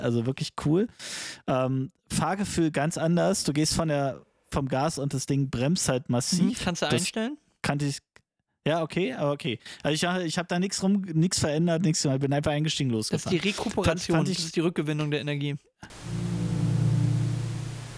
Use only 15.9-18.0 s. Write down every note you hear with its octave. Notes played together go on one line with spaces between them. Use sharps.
A#1 D3 E3 F3